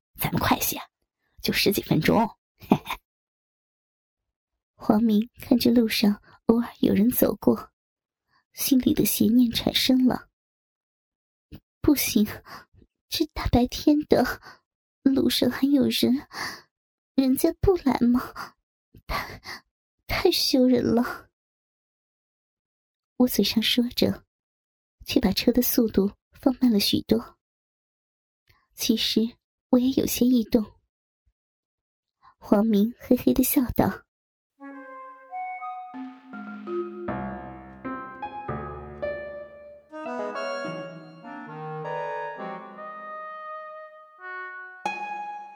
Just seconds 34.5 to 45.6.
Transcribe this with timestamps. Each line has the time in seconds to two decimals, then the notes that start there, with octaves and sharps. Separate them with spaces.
34.59 C#4
34.72 C5
35.30 F#5
35.61 D#6
35.94 C4
36.33 G#3
36.47 G#3
36.67 F4
37.08 C2
37.85 C4
38.22 G#5
38.48 D2
39.02 D5
39.92 D#4
40.06 B3 E5
40.19 G#3
40.35 C#5 F6
40.65 E3 F#3 D#4
41.23 A#3 C4 D4
41.48 D#3
41.84 A4 B4 D5 D#5 G#5 A#5
42.38 F3 F#3 G#3 C4 F#4 G4
42.78 D#5
44.22 F#4
44.85 G#5